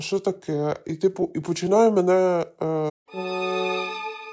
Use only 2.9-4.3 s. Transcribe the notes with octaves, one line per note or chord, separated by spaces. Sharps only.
F#3 A4 A5 D#6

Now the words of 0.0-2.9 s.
що таке? І типу, і починає мене е,